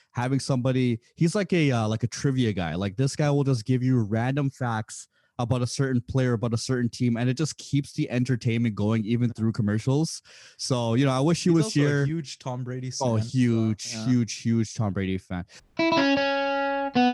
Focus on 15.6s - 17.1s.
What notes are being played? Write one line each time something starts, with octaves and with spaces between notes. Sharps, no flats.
E4
E4
C#4
C#4
B3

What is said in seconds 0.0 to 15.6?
having somebody, he's like a uh, like a trivia guy. Like this guy will just give you random facts about a certain player, about a certain team, and it just keeps the entertainment going even through commercials. So you know, I wish he was here. huge Tom Brady. Oh, fan, so, huge, yeah. huge, huge Tom Brady fan.